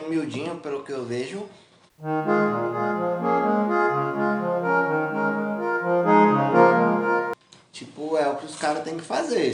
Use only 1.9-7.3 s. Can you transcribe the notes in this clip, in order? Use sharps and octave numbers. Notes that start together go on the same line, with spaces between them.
D#3
G#3 F4 G#4
A#2
G#3 F4 G#4
F3
A#3 C#4 G#4
G#3
F4 G#4
C#3
G#3 F4
F3
C#4 A#4
D#3
G#3 C#4 A#4
G#3
F4 A#4
F3
G#3 D#4 G#4
C#3
F3 A#3 F4 A#4
G#3
F4 A#4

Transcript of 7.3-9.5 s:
tipo, é o que os caras têm que fazer.